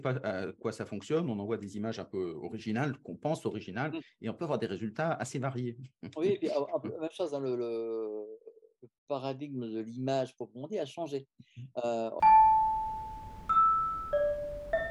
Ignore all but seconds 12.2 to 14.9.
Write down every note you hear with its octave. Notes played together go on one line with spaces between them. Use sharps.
A5
E6
D5
E5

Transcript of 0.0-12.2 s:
pas à quoi ça fonctionne, on envoie des images un peu originales, qu'on pense originales, et on peut avoir des résultats assez variés. Oui, et puis, ah, ah, même chose, hein, le, le- paradigme de l'image proprement dit a changé. Euh,